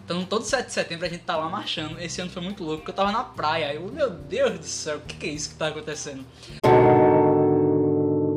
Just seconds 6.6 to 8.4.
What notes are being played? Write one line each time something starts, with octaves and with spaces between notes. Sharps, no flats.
G#2 B2 D3 D#3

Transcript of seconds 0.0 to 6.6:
Então todo 7 de setembro a gente tá lá marchando. Esse ano foi muito louco, porque eu tava na praia. Eu, meu Deus do céu, o que, que é isso que tá acontecendo?